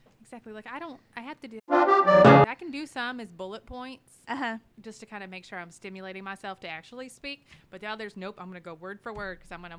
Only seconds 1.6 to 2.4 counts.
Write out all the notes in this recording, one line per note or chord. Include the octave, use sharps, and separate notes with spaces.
C4 D4 F4
G4
E2 F#3 D5
C#3 E3 F3 C#4 D4 G#4